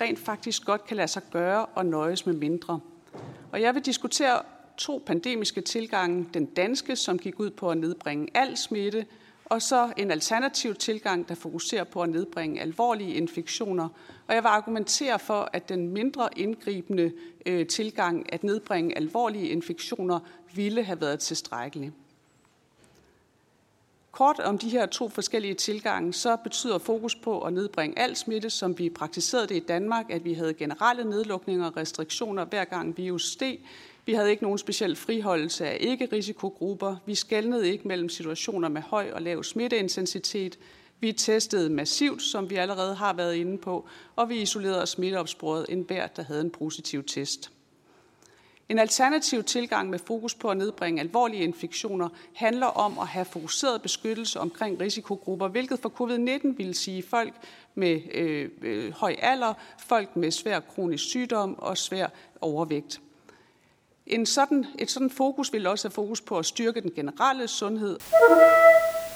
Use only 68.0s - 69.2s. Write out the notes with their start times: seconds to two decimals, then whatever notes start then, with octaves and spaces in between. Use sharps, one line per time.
68.12 E5
68.21 A#4
68.29 E4
68.38 E5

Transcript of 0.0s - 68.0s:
rent faktisk godt kan lade sig gøre og nøjes med mindre. Og jeg vil diskutere to pandemiske tilgange. Den danske, som gik ud på at nedbringe al smitte, og så en alternativ tilgang, der fokuserer på at nedbringe alvorlige infektioner. Og jeg vil argumentere for, at den mindre indgribende øh, tilgang at nedbringe alvorlige infektioner ville have været tilstrækkelig. Kort om de her to forskellige tilgange, så betyder fokus på at nedbringe al smitte, som vi praktiserede det i Danmark, at vi havde generelle nedlukninger og restriktioner hver gang virus steg. Vi havde ikke nogen speciel friholdelse af ikke-risikogrupper. Vi skældnede ikke mellem situationer med høj og lav smitteintensitet. Vi testede massivt, som vi allerede har været inde på, og vi isolerede og smitteopsporede enhver, der havde en positiv test. En alternativ tilgang med fokus på at nedbringe alvorlige infektioner handler om at have fokuseret beskyttelse omkring risikogrupper, hvilket for covid-19 vil sige folk med øh, øh, høj alder, folk med svær kronisk sygdom og svær overvægt. En sådan, et sådan fokus vil også have fokus på at styrke den generelle sundhed